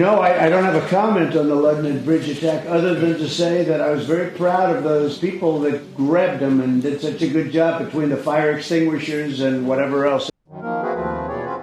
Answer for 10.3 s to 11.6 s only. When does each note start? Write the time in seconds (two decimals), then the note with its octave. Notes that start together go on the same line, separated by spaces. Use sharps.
10.48 F#2 D#3
10.62 D#3 F3 A#3 A#4
10.82 A#3 C4 E4 F#4 G#4 B4
10.94 D#2 F3 A3 C4 B4
11.28 B2 E3 G#4 C#5 D5
11.45 C4 C#4 F4 F#4 B4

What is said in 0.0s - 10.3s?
No, I, I, don't have a comment on the London Bridge attack other than to say that I was very proud of those people that grabbed them and did such a good job between the fire extinguishers and whatever else.